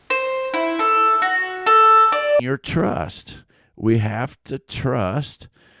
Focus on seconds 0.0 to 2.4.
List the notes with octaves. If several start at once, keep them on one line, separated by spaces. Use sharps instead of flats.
C5
E4
A4
F#4
A4
D5